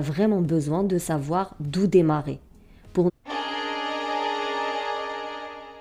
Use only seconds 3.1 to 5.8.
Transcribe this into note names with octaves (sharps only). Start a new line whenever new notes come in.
C#4 D4 G#4 A#4 D#5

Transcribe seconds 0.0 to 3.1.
as vraiment besoin de savoir d'où démarrer pour